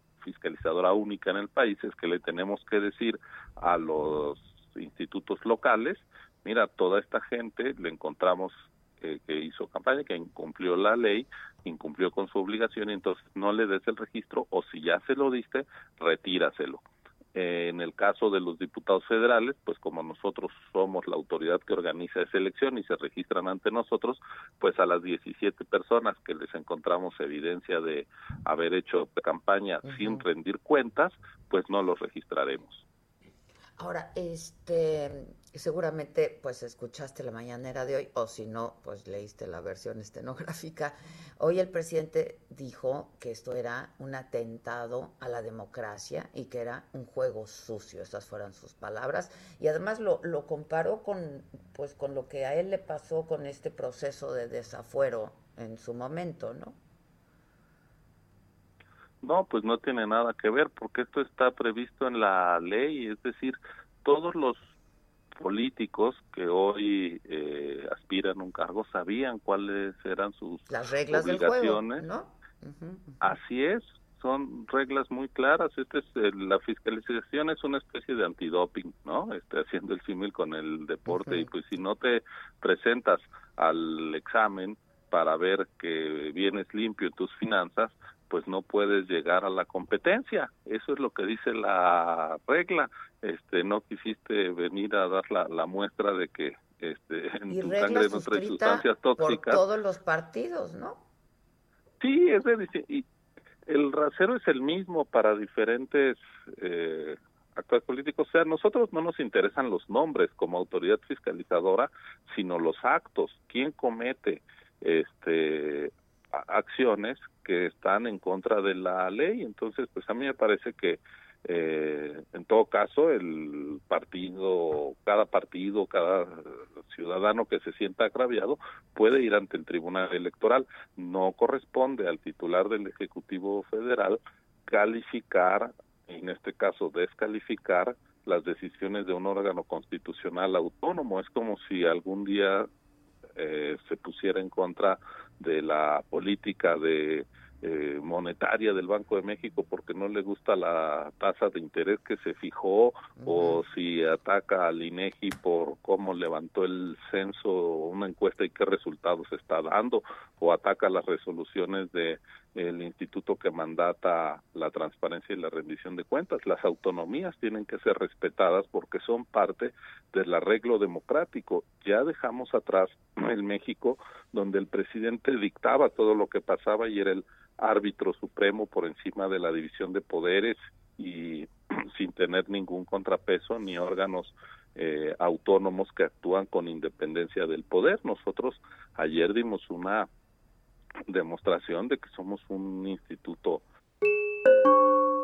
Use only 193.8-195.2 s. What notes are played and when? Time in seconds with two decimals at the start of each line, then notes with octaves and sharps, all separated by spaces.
194.02 G#4 E7
194.46 C5
194.65 D4 C#6